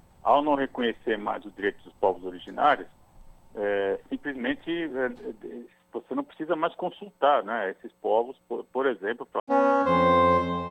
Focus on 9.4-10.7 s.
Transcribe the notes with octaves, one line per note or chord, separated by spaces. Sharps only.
B3 C#4
F2 C5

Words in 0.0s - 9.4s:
ao não reconhecer mais os direitos dos povos originários, é, simplesmente é, você não precisa mais consultar né, esses povos, por, por exemplo, para